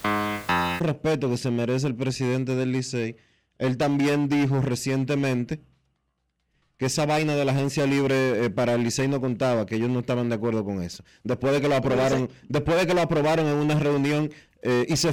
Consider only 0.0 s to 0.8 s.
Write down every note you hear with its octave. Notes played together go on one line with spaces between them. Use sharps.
G#2
F2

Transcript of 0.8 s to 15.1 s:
respeto que se merece el presidente del Licey, él también dijo recientemente que esa vaina de la agencia libre eh, para el Licey no contaba, que ellos no estaban de acuerdo con eso. Después de que lo aprobaron, después de que lo aprobaron en una reunión eh, y se